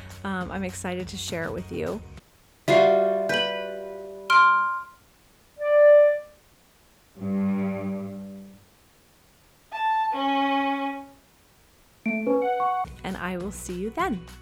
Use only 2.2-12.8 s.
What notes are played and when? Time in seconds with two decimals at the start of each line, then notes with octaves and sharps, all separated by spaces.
2.68 G3 F4 F#4 E5 C7
3.29 B4 G6 F#7
4.30 C6 F6 D7
5.59 D5
7.18 G2
9.72 A5
10.13 C#4
12.06 A3 D7
12.26 C#4 B4
12.42 F#5
12.60 C#6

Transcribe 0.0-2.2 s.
Um, I'm excited to share it with you,